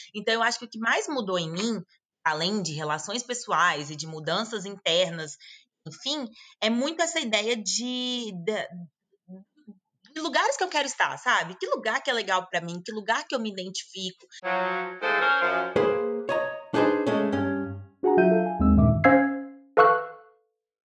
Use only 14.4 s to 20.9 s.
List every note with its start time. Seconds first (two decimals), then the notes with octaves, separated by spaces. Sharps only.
14.44 F3 F#3
15.02 E2 A2 F3 G#3 A4 C5
15.21 C#4 A#4 C5
15.42 F#2 F3
15.76 A#3 G#4 B4 C5
16.29 C#5 D#5 A#5
16.74 D4 D#4 G#4 B4 C5
17.07 G#3 A3 C#4
17.32 G2 C#4
18.03 D4 F#4 G#4 F#5 G#5 A#5
18.17 F#3 F4 E5 G6 D#7
18.31 A4 F5
18.46 G#5
18.59 D#2 G#3 C4 E6
18.76 G2 A#2 D#3 E5 D6
19.04 C#4 C5 F5 E6 G#6 C7
19.77 A4 B4 F5 C#6 E6 F#6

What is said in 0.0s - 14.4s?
Então, eu acho que o que mais mudou em mim além de relações pessoais e de mudanças internas enfim, é muito essa ideia de, de, lugares que eu quero estar, sabe? Que lugar que é legal para mim, que lugar que eu me identifico.